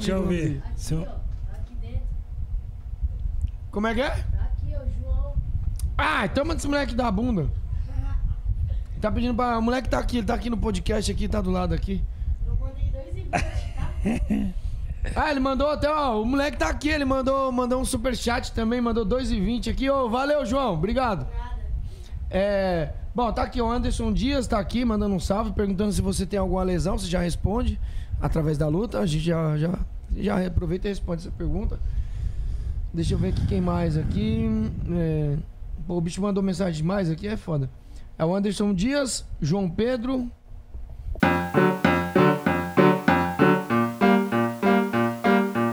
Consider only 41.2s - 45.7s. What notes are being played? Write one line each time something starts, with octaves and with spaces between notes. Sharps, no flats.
F2
D3 F#3
F2
D3 F#3
F2
D3 F#3
F2
D3 F#3
A#2
G3 A#3
A#2
G3 A#3
A#2
G3 A#3
A#2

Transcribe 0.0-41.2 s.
Deixa eu o ver. Aqui, Se eu- ó. Tá aqui dentro. Como é que é? Tá aqui, ó, João. Ah, então manda esse moleque da bunda. Tá pedindo pra. O moleque tá aqui, ele tá aqui no podcast aqui, tá do lado aqui. Eu mandei dois e vinte, tá? Ah, ele mandou até, ó. O moleque tá aqui, ele mandou, mandou um superchat também, mandou 2,20 aqui. Ô, valeu, João. Obrigado. É. Bom, tá aqui o Anderson Dias, tá aqui mandando um salve, perguntando se você tem alguma lesão. Você já responde através da luta. A gente já, já, já aproveita e responde essa pergunta. Deixa eu ver aqui quem mais aqui. É... Pô, o bicho mandou mensagem demais aqui, é foda. É o Anderson Dias, João Pedro.